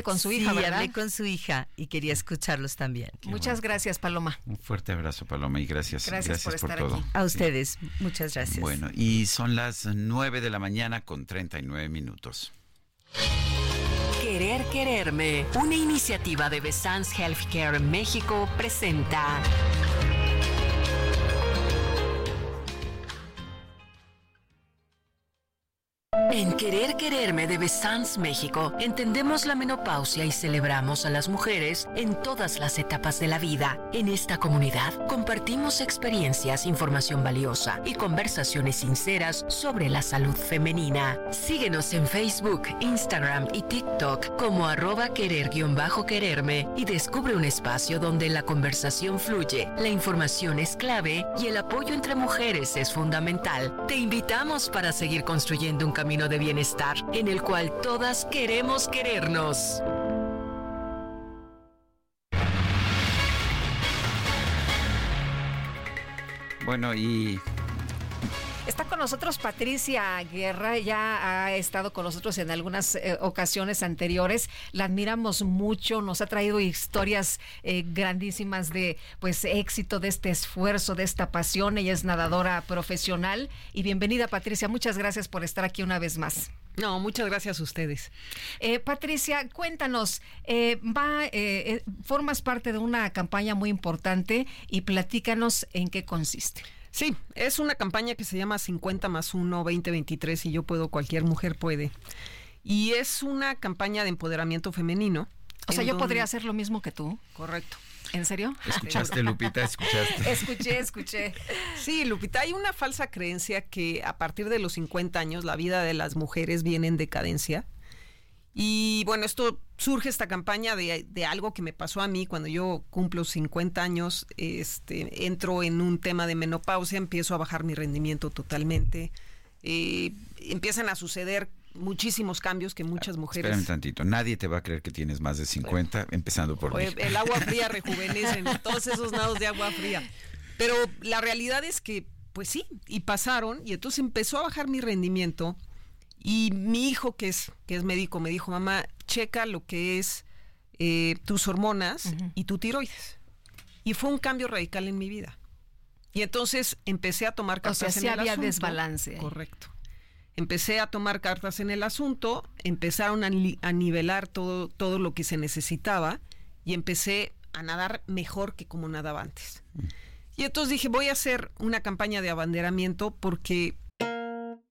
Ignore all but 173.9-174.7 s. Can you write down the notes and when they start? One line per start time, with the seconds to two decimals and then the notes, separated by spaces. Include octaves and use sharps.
174.01 A#3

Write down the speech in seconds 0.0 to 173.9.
con su hija, sí, ¿verdad? hablé con su hija y quería escucharlos también. Muchas gracias, Paloma. Un fuerte abrazo, Paloma, y gracias, Gracias por estar todo. aquí. A ustedes, muchas gracias. Bueno, y son las 9 de la mañana con 39 minutos. Querer Quererme, una iniciativa de Besans Healthcare México, presenta. En Querer Quererme de Besans México entendemos la menopausia y celebramos a las mujeres en todas las etapas de la vida. En esta comunidad compartimos experiencias, información valiosa y conversaciones sinceras sobre la salud femenina. Síguenos en Facebook, Instagram y TikTok como arroba querer-quererme y descubre un espacio donde la conversación fluye, la información es clave y el apoyo entre mujeres es fundamental. Te invitamos para seguir construyendo un camino de bienestar en el cual todas queremos querernos. Bueno, y Está con nosotros Patricia Guerra, ya ha estado con nosotros en algunas eh, ocasiones anteriores. La admiramos mucho, nos ha traído historias eh, grandísimas de pues éxito, de este esfuerzo, de esta pasión. Ella es nadadora profesional y bienvenida Patricia, muchas gracias por estar aquí una vez más. No, muchas gracias a ustedes. Eh, Patricia, cuéntanos, eh, va, eh, formas parte de una campaña muy importante y platícanos en qué consiste. Sí, es una campaña que se llama 50 más 1 2023 y yo puedo, cualquier mujer puede. Y es una campaña de empoderamiento femenino. O sea, yo donde- podría hacer lo mismo que tú. Correcto. ¿En serio? escuchaste, Lupita, escuchaste. escuché, escuché. Sí, Lupita, hay una falsa creencia que a partir de los 50 años la vida de las mujeres viene en decadencia. Y bueno, esto surge esta campaña de, de algo que me pasó a mí cuando yo cumplo 50 años, este, entro en un tema de menopausia, empiezo a bajar mi rendimiento totalmente, eh, empiezan a suceder muchísimos cambios que muchas mujeres... Espérame tantito, nadie te va a creer que tienes más de 50, empezando por mí. El agua fría rejuvenece, todos esos nados de agua fría. Pero la realidad es que, pues sí, y pasaron, y entonces empezó a bajar mi rendimiento. Y mi hijo, que es, que es médico, me dijo, mamá, checa lo que es eh, tus hormonas y tu tiroides. Y fue un cambio radical en mi vida. Y entonces empecé a tomar O cartas sea, en sí el había asunto. desbalance. ahí. Correcto. Empecé a tomar cartas en el asunto, empezaron a, ni- a nivelar todo, todo lo que se necesitaba y empecé a nadar mejor que como nadaba antes. Y entonces dije, voy a hacer una campaña de abanderamiento porque